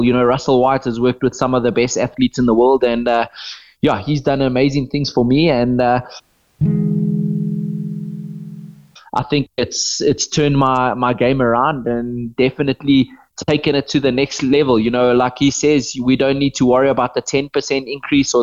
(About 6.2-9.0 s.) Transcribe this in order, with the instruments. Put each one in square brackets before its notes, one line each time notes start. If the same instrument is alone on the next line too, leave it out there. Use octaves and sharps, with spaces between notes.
[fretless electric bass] D3 E3 G#3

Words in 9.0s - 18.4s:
I think it's it's turned my my game around and definitely taken it to the next level. You know, like he says, we don't need to worry about the 10% increase or